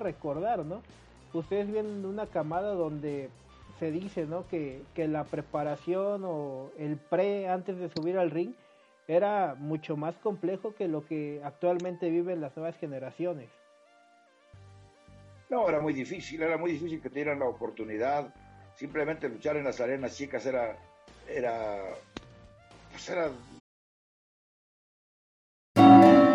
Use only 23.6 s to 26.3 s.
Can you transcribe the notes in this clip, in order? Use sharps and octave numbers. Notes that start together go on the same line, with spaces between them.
G3 C#4 E4 F#5
C4 D5